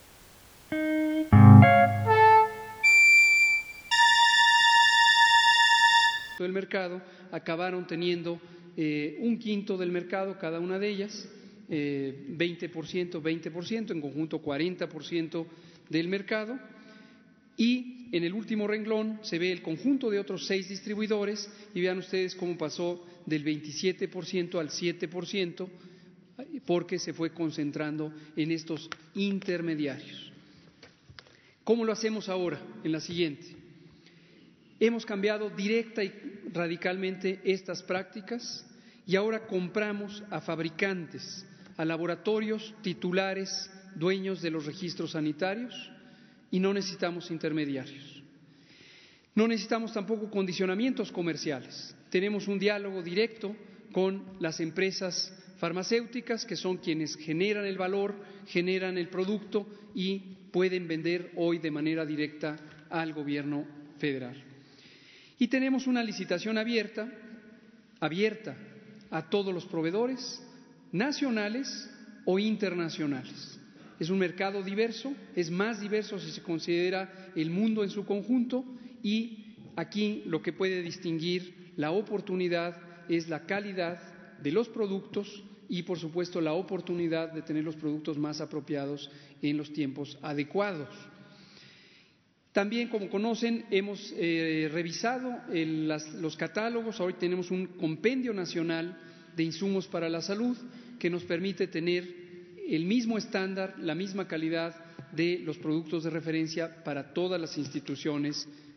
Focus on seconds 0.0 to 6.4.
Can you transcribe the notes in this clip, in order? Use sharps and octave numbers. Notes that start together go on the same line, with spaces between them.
D#4
G#2 C3
C#5 F5
A4
D7
A#5 A6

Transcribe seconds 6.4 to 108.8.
del mercado, acabaron teniendo eh, un quinto del mercado cada una de ellas eh, 20%, 20%, en conjunto 40% del mercado. Y en el último renglón se ve el conjunto de otros seis distribuidores y vean ustedes cómo pasó del 27% al 7% porque se fue concentrando en estos intermediarios. ¿Cómo lo hacemos ahora? En la siguiente. Hemos cambiado directa y radicalmente estas prácticas y ahora compramos a fabricantes a laboratorios titulares dueños de los registros sanitarios y no necesitamos intermediarios. No necesitamos tampoco condicionamientos comerciales. Tenemos un diálogo directo con las empresas farmacéuticas, que son quienes generan el valor, generan el producto y pueden vender hoy de manera directa al gobierno federal. Y tenemos una licitación abierta, abierta a todos los proveedores nacionales o internacionales. Es un mercado diverso, es más diverso si se considera el mundo en su conjunto y aquí lo que puede distinguir la oportunidad es la calidad de los productos y, por supuesto, la oportunidad de tener los productos más apropiados en los tiempos adecuados. También, como conocen, hemos eh, revisado los catálogos. Hoy tenemos un compendio nacional de insumos para la salud que nos permite tener el mismo estándar, la misma calidad de los productos de referencia para todas las instituciones